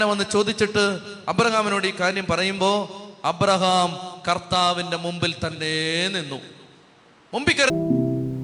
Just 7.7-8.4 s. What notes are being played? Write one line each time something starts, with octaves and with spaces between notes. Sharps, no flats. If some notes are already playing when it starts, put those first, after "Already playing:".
Already playing: E3 G3 E4
C3